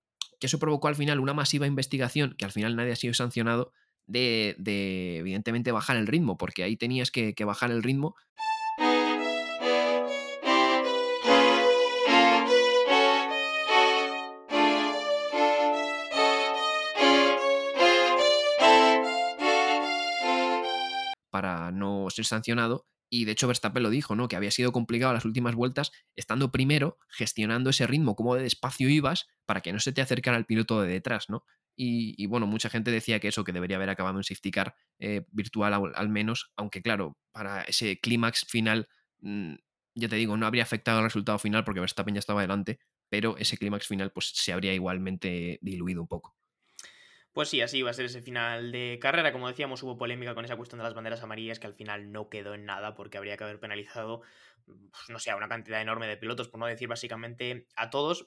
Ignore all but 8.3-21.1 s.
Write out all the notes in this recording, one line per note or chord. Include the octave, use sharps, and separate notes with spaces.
A5
B3 D#4 G#4 A#5
E5
B3 E4 G#4 D5
C#5
C4 E4 G4 D5
B4
A#3 C#4 F4 G#4 B4
A#3 C#4 F4 A4
B4
C#4 F#4 A4 C#5
D#5
C#4 F#4 A4
A3 D4 F4 G#4 D5
D4 F4 A4
E5
C#4 F#4 A4 D#5
D#5
C#4 F4 G#4 D5
C#5
C4 F4 G#4 C5
D5
C4 E4 A4 E5
F5
D4 F#4 A4 F5
F5
C4 F4 A4
G5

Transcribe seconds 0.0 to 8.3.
que eso provocó al final una masiva investigación, que al final nadie ha sido sancionado, de, de evidentemente bajar el ritmo, porque ahí tenías que, que bajar el ritmo